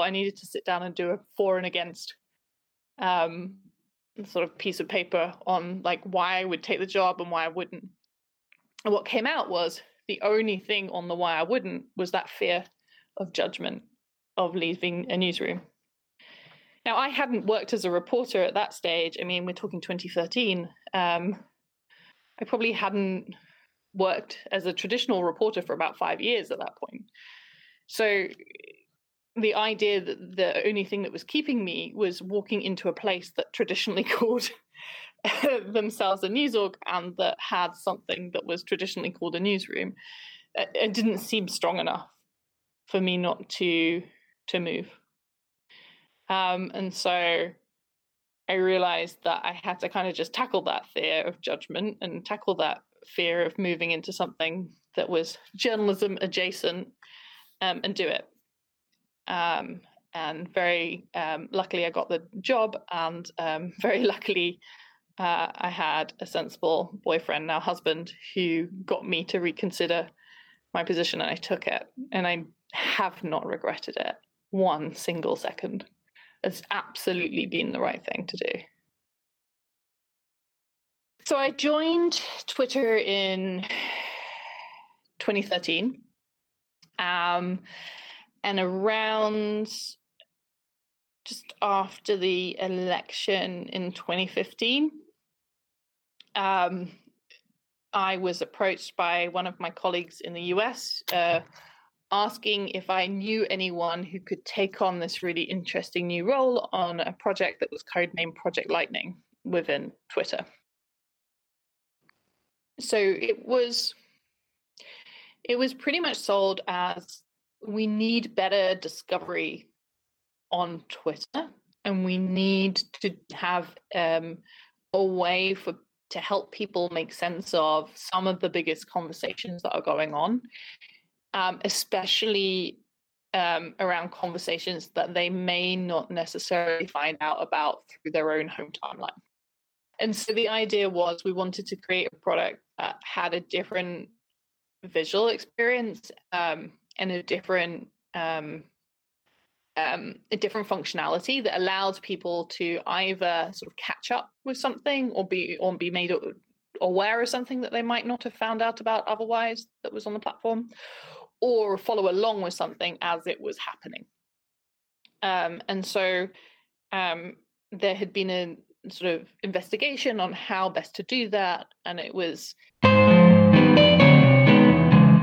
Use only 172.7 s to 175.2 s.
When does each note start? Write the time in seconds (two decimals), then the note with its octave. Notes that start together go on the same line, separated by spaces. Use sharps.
172.84 G#2 C5
173.07 F3 G#3
173.30 G#2
173.53 D#3 G3 B3
173.77 F2 D5
174.00 D3 F#3 A3 C4 C#5
174.23 C3
174.47 D#3 G#3 B3
174.69 E2
174.92 C#3 E3 G#3